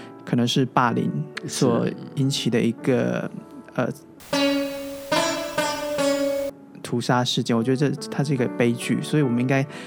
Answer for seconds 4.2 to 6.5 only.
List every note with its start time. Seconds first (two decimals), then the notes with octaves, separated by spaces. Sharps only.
4.33 C#4
5.12 D4
5.16 E4
5.58 D4
5.98 C#4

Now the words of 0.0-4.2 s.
可能是霸凌所引起的一个呃